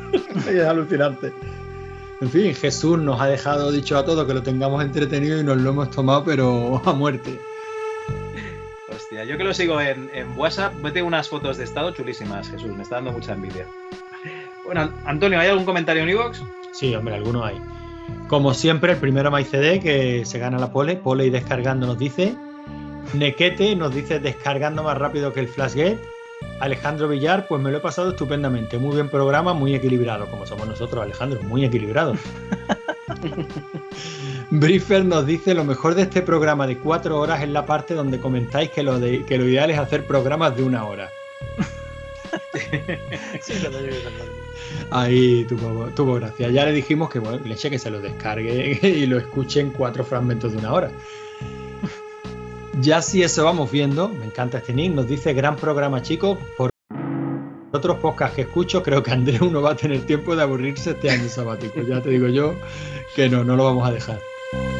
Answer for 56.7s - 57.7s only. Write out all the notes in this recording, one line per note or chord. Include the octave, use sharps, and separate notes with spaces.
G#2 C#3 E3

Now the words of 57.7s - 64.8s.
otros podcasts que escucho creo que Andreu no va a tener tiempo de aburrirse este año sabático, ya te digo yo que no, no lo vamos a dejar.